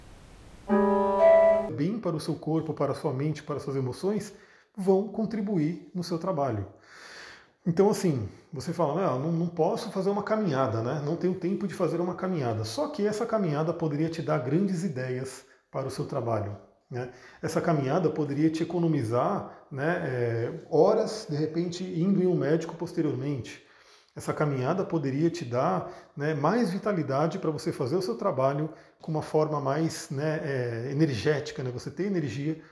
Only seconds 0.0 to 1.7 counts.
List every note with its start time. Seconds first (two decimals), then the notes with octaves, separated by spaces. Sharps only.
0.69 G3 G#3 G4 G#4
1.19 E5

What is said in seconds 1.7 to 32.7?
bem para o seu corpo, para a sua mente, para as suas emoções, vão contribuir no seu trabalho. Então, assim, você fala, ah, não, não posso fazer uma caminhada, né? não tenho tempo de fazer uma caminhada. Só que essa caminhada poderia te dar grandes ideias para o seu trabalho. Né? Essa caminhada poderia te economizar né, é, horas, de repente, indo em um médico posteriormente. Essa caminhada poderia te dar né, mais vitalidade para você fazer o seu trabalho com uma forma mais né, é, energética, né? você ter energia